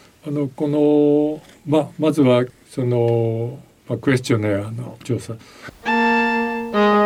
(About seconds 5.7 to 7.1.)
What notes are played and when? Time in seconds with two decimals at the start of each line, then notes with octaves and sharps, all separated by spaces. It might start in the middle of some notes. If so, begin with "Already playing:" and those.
5.86 A#3 A5
6.74 G#3 D#5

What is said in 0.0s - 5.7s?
あのこのままずはその、まあ、クエスチョネアの調査、はい、